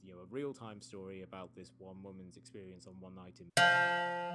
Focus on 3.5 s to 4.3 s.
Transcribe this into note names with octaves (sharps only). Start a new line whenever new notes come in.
F3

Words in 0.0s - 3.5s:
you know a real time story about this one woman's experience on one night in